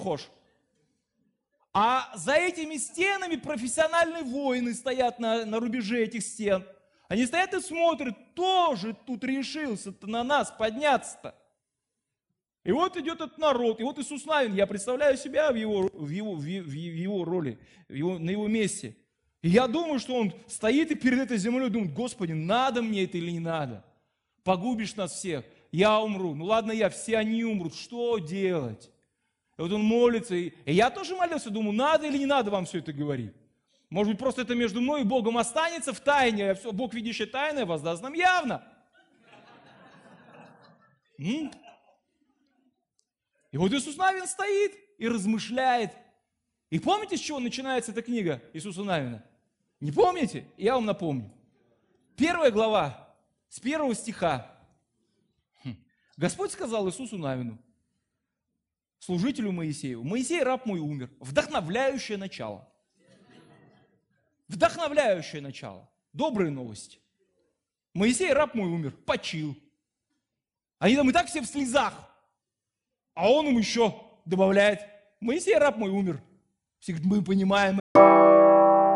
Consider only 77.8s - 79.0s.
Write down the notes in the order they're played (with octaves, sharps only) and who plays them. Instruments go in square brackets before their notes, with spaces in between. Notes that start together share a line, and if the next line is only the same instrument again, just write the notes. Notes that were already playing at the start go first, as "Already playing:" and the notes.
[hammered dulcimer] E3 G3 C#6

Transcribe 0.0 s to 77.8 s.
хочешь. А за этими стенами профессиональные воины стоят на, на рубеже этих стен. Они стоят и смотрят, тоже тут решился на нас подняться-то. И вот идет этот народ, и вот Иисус Навин, я представляю себя в его, в его, в его, в его роли, в его, на его месте. И я думаю, что он стоит и перед этой землей думает, Господи, надо мне это или не надо? Погубишь нас всех я умру. Ну ладно я, все они умрут. Что делать? И вот он молится. И, и я тоже молился, думаю, надо или не надо вам все это говорить? Может быть, просто это между мной и Богом останется в тайне, а все, Бог, видящий тайное, воздаст нам явно. М? И вот Иисус Навин стоит и размышляет. И помните, с чего начинается эта книга Иисуса Навина? Не помните? Я вам напомню. Первая глава, с первого стиха. Господь сказал Иисусу Навину, служителю Моисею, Моисей, раб мой, умер. Вдохновляющее начало. Вдохновляющее начало. Добрые новости. Моисей, раб мой, умер, почил. Они там и так все в слезах. А он им еще добавляет, Моисей, раб мой, умер. Все говорят, мы понимаем